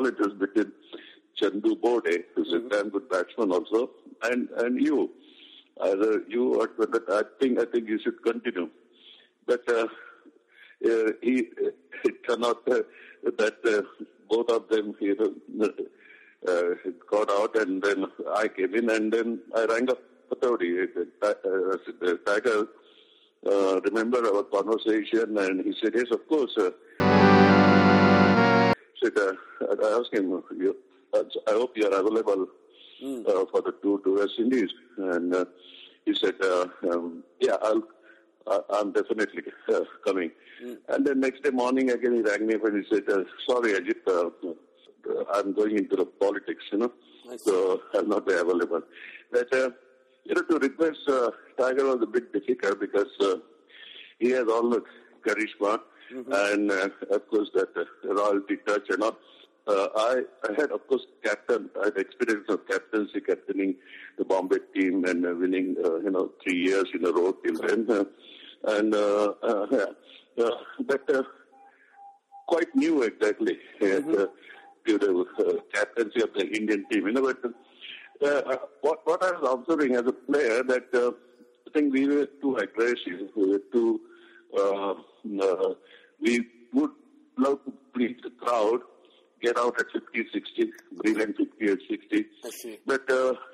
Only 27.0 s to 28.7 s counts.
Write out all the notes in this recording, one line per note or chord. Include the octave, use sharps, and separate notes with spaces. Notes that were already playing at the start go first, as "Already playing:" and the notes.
Already playing: G2 D3 F#3 B3
G#4
G4
F4
A#2 F#3 A#3 C#4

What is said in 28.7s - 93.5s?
said, uh, I asked him, you, uh, "I hope you are available uh, for the tour to West Indies," and uh, he said, uh, um, "Yeah, I'll." I- I'm definitely uh, coming. And then next day morning again he rang me and he said, uh, sorry Ajit, uh, uh, I'm going into the politics, you know, so I'll not be available. But, uh, you know, to uh, Tiger was a bit difficult because uh, he has all the charisma and, uh, of course, that uh, royalty touch and all. Uh, I, I had, of course, captain, I had experience of captaincy, captaining the Bombay team and uh, winning, uh, you know, three years in a row till then. Uh, and, uh, uh, yeah. Uh, but, uh, quite new exactly uh, uh, to the uh, captaincy of the Indian team. You know, but uh, uh, what what I was observing as a player that uh, I think we were too aggressive. We were too. Uh, uh, we would love to please the crowd, get out at 50, 60, brilliant 50 or 60. I see. But uh,